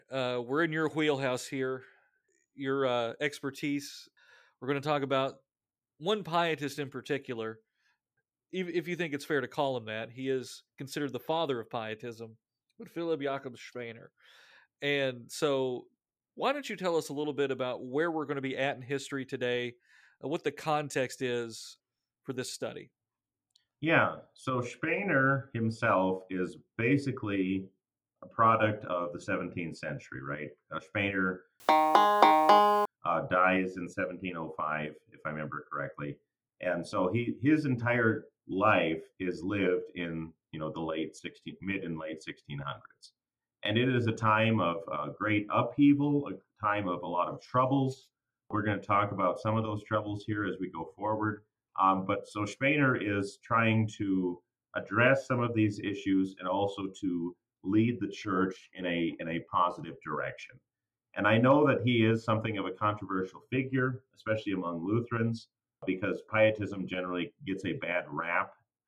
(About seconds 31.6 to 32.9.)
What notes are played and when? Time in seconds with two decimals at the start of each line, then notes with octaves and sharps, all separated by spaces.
31.69 D#3
31.95 G#3
32.22 D#3
32.49 G#3